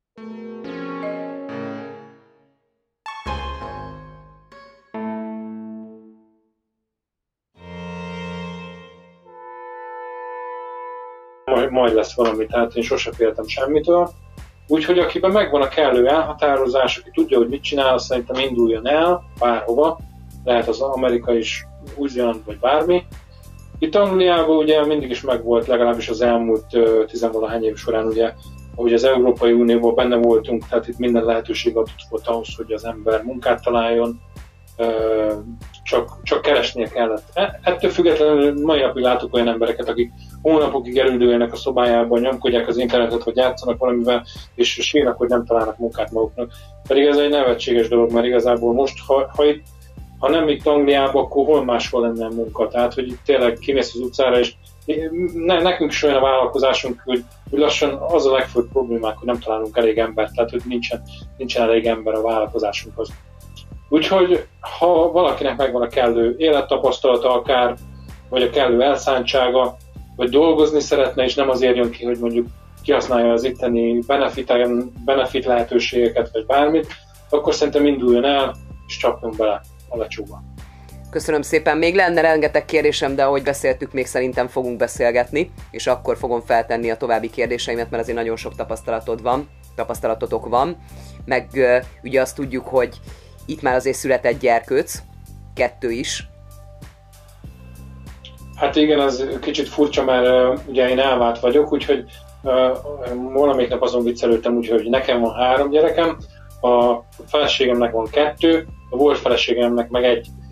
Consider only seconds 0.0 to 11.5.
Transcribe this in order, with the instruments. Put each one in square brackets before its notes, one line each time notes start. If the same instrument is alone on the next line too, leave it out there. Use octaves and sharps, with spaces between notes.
[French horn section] B2 G#4 A#4 [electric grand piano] A3
[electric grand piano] F3 C4 [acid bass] C#4
[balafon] D#5
[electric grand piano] A2 C#3 [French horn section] A#4
[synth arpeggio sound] A5 C#6
[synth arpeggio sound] C#2 G#5 [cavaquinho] G#4 C5 C#5
[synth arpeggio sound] G#1 [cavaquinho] C5 C#5
[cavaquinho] C#5
[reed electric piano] A3 E4 A4
[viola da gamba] F2 A#4 C5
[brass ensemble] F4 A4 B4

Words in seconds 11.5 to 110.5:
majd, majd lesz valami, tehát én sose féltem semmitől. Úgyhogy akiben megvan a kellő elhatározás, aki tudja, hogy mit csinál, szerintem induljon el bárhova, lehet az Amerika is, új vagy bármi. Itt Angliában ugye mindig is megvolt, legalábbis az elmúlt tizenvalahány év során ugye, ahogy az Európai Unióban benne voltunk, tehát itt minden lehetőség adott volt ahhoz, hogy az ember munkát találjon, csak, csak keresnie kellett. E, ettől függetlenül mai napig látok olyan embereket, akik hónapokig elüldőjenek a szobájában, nyomkodják az internetet, vagy játszanak valamivel, és sírnak, hogy nem találnak munkát maguknak. Pedig ez egy nevetséges dolog, mert igazából most, ha, ha, itt, ha nem itt Angliában, akkor hol máshol lenne a munka. Tehát, hogy itt tényleg kimész az utcára, és ne, nekünk is olyan a vállalkozásunk, hogy, hogy lassan az a legfőbb problémák, hogy nem találunk elég embert, tehát hogy nincsen, nincsen elég ember a vállalkozásunkhoz. Úgyhogy ha valakinek megvan a kellő élettapasztalata akár, vagy a kellő elszántsága, vagy dolgozni szeretne, és nem azért jön ki, hogy mondjuk kihasználja az itteni benefit, benefit lehetőségeket, vagy bármit, akkor szerintem induljon el, és csapjunk bele a lecsóba. Köszönöm szépen. Még lenne rengeteg kérdésem, de ahogy beszéltük, még szerintem fogunk beszélgetni, és akkor fogom feltenni a további kérdéseimet, mert azért nagyon sok tapasztalatod van, tapasztalatotok van. Meg ugye azt tudjuk, hogy itt már azért született gyerkőc, kettő is. Hát igen, ez kicsit furcsa, mert ugye én elvált vagyok, úgyhogy uh, valamelyik nap azon viccelődtem, úgyhogy nekem van három gyerekem, a feleségemnek van kettő, a volt feleségemnek meg egy,